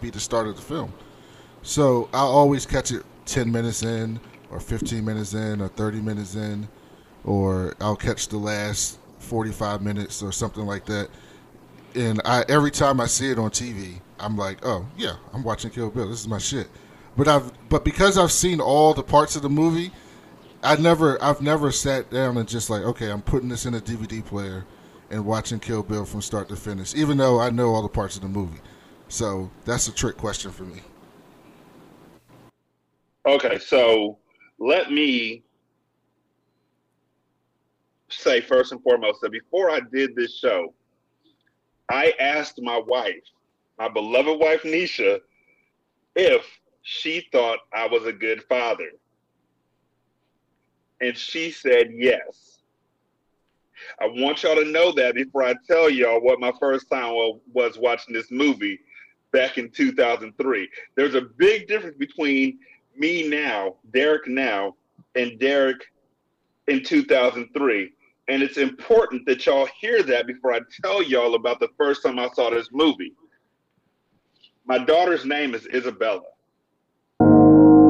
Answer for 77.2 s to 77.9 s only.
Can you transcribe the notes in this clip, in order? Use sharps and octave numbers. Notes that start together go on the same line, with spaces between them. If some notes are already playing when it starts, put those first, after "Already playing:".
Already playing: G#1 G#2 A#3